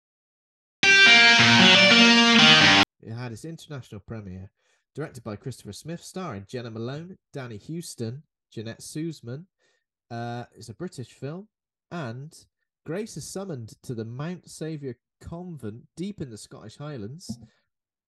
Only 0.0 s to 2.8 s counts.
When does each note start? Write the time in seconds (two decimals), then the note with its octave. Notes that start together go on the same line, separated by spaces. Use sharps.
0.84 G4
1.06 A#3
1.39 A#2
1.59 F#3
1.75 D5
1.91 A#3
2.40 D#3
2.61 G2